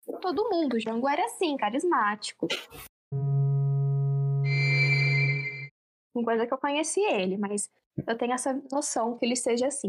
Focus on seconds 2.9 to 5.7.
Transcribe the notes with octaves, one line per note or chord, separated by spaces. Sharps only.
C#3
C7 D7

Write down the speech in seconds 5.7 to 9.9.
coisa que eu conheci ele, mas eu tenho essa noção que ele seja assim.